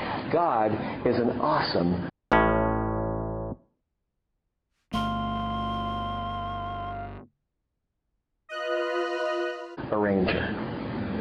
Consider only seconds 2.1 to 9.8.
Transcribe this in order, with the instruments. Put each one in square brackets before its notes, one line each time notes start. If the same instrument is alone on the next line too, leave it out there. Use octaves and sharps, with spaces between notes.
[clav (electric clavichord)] A1 A2 F3 C#4
[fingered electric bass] G1 A3 [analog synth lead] F5 [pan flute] C6
[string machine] F4 B4 F6 [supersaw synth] D#5 F#6